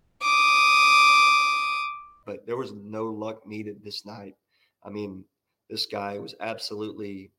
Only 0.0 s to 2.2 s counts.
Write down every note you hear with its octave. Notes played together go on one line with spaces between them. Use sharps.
D6 D#6